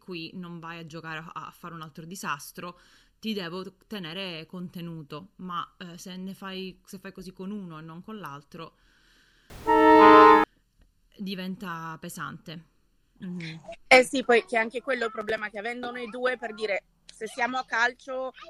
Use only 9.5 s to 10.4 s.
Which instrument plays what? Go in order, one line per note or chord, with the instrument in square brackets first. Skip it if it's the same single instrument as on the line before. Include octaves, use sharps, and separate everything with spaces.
[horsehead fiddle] D#4 [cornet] A4 [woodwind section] A#5
[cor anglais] G#3